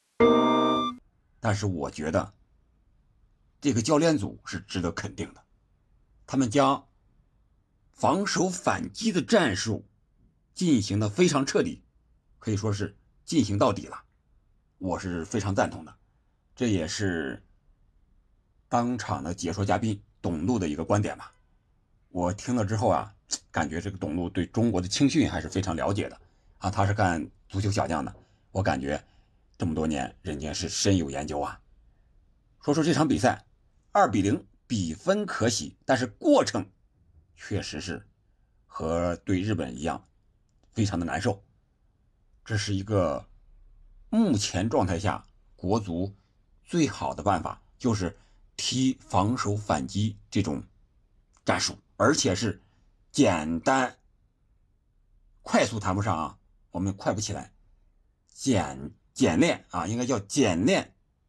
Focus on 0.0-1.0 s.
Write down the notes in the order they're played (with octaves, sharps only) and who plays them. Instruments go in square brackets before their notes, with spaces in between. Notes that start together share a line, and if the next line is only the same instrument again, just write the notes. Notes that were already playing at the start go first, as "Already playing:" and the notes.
[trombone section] C3 D#4 [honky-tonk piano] A#3 [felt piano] B3 C7 [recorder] D6